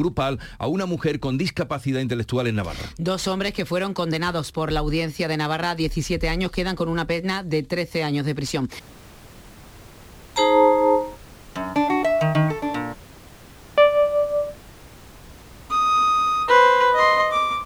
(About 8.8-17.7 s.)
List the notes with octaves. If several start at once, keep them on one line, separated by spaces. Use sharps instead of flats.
D#4 G#4 C5 A5 A#5
F#2
D4
F#4
E5
D#3
D#3
A4
D4
A#2
D5
D#6
B4 C5
D#5 C6
D6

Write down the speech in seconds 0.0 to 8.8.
grupal a una mujer con discapacidad intelectual en Navarra. Dos hombres que fueron condenados por la audiencia de Navarra a 17 años quedan con una pena de 13 años años de prisión.